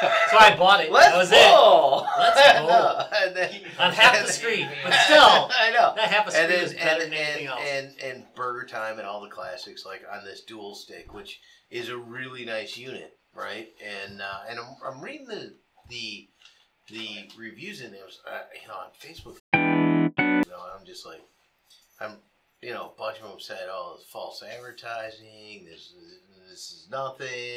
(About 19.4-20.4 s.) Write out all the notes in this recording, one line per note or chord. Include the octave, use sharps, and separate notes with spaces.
E3 G#3 B3 D4 G5
F#3 B3 D4 F#5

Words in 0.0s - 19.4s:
So I bought it. Let's that was it. bowl. Let's bowl. And then- On half the screen, but still. I know. That half a screen And then is better and than anything else. and and Burger Time and all the classics like on this dual stick, which is a really nice unit, right? And uh, and I'm, I'm reading the the the reviews in there, uh, you know, on Facebook.